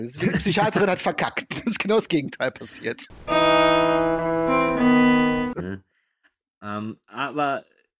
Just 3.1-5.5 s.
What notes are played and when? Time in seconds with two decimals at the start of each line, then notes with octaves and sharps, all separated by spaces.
3.29 E3 D#4
4.18 E3
4.48 C4
4.77 D#3 B3